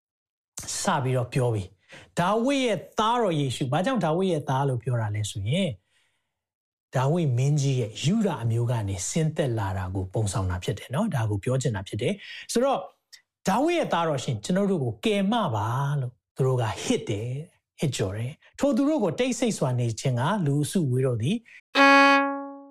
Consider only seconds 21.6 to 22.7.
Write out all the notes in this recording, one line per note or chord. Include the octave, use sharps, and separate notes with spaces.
C#4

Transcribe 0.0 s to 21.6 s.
စပြီးတော့ပြောပြီဒါဝိဒ်ရဲ့သားတော်ယေရှုဘာကြောင့်ဒါဝိဒ်ရဲ့သားလို့ပြောတာလဲဆိုရင်ဒါဝိမင်းကြီးရဲ့ယူဒအမျိုးကနေဆင်းသက်လာတာကိုပုံဆောင်တာဖြစ်တယ်เนาะဒါကိုပြောချင်တာဖြစ်တယ်ဆိုတော့ဒါဝိရဲ့သားတော်ရှင်ကျွန်တော်တို့ကိုကယ်မပါလို့သူတို့ကဟစ်တယ်ဟစ်ကြော်တယ်ထိုသူတို့ကိုတိတ်ဆိတ်စွာနေခြင်းကလူစုဝေးတော်သည်